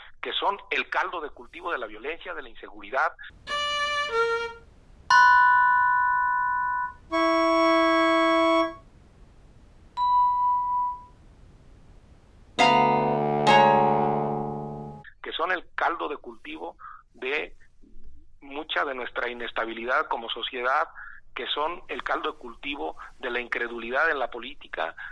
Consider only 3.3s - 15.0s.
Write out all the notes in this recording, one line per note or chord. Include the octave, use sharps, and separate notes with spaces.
D5
A#4
B5 C6 F#6 A6
E4 C#6
B5
D2 B3 F5 A#5
G#3 C#5 A#5